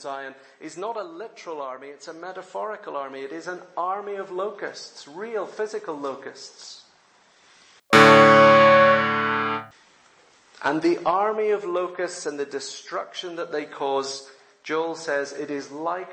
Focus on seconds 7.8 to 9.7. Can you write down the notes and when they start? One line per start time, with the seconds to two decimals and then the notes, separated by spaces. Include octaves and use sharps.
7.93 A2 D3 C#5